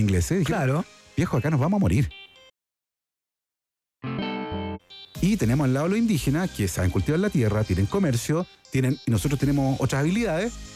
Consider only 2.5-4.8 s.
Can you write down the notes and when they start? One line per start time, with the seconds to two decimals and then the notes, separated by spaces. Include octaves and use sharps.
4.04 C3 A3
4.18 G3 B3 D#4 A4
4.51 F2 G3